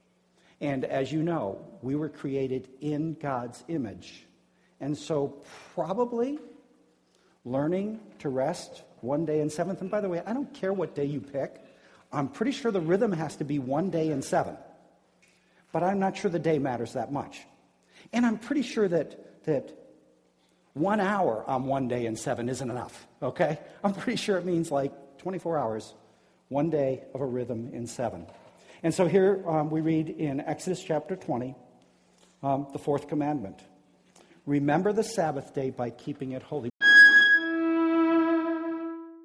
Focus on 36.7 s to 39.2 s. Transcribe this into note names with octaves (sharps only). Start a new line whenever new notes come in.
G#6
E4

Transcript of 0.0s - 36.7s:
And as you know, we were created in God's image. And so, probably learning to rest one day in seventh. And by the way, I don't care what day you pick. I'm pretty sure the rhythm has to be one day in seven. But I'm not sure the day matters that much. And I'm pretty sure that, that one hour on one day in seven isn't enough, okay? I'm pretty sure it means like 24 hours, one day of a rhythm in seven. And so here um, we read in Exodus chapter 20, um, the fourth commandment. Remember the Sabbath day by keeping it holy.